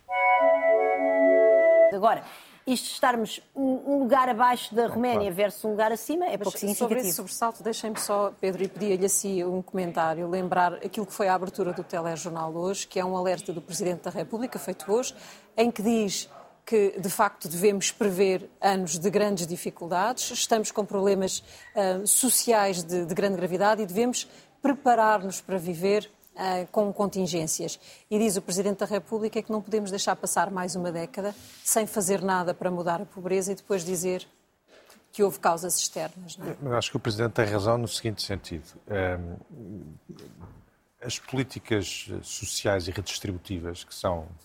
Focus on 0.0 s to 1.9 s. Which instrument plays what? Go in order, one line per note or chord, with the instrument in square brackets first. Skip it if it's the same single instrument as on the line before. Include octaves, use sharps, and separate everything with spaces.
[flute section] C#5 F#5 B5
C#4 E5
E5
F#4 A4
C#5 F#5
C#4 E5
F#4 A4 C#5
E4